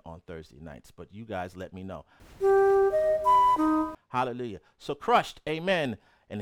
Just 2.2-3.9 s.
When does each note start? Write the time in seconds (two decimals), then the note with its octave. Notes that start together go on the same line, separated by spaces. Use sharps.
2.41 G4
2.92 D#5
3.25 B5
3.57 D#4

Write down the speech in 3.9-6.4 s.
Hallelujah. So crushed. Amen. And